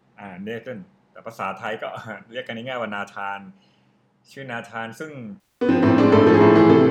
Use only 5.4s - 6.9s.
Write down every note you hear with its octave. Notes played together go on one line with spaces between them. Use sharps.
B3
F3 C4
A2 C4
G#3 D4
A2 A4
F3
G#4
A2
E3 G#4
C3 A4